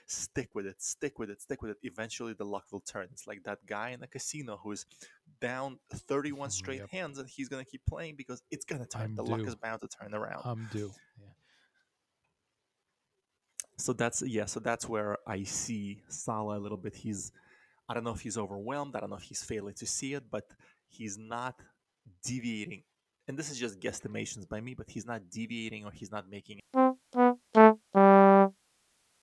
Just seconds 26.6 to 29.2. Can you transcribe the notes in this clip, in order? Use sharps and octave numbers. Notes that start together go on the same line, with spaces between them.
C4
B3
A3
G3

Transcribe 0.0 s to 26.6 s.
Stick with it, stick with it, stick with it. Eventually, the luck will turn. It's like that guy in the casino who is down 31 straight yep. hands and he's going to keep playing because it's going to turn. I'm the due. luck is bound to turn around. I'm due. Yeah. So that's yeah. So that's where I see Saleh a little bit. He's I don't know if he's overwhelmed. I don't know if he's failing to see it, but he's not deviating and this is just guesstimations by me, but he's not deviating or he's not making